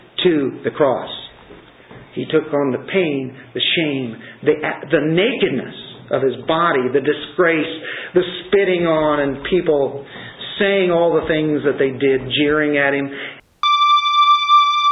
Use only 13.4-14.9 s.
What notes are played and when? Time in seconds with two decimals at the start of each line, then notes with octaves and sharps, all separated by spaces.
13.63 D6